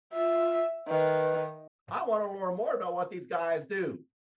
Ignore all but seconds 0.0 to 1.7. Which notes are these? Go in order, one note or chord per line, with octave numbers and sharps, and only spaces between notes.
F4 E5
D#3 B4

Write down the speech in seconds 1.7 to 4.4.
I want to learn more about what these guys do,